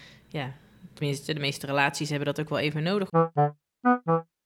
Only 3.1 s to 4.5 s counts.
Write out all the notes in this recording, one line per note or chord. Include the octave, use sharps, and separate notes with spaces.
E3
D3
B3
E3